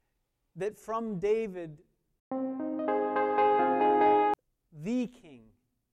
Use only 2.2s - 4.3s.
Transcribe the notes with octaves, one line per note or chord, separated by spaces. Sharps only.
C4
D#4
D#5
G#4 C5
G#4 C5
G#4 C5
C4 F4
D#4 G#4
D#4 G#4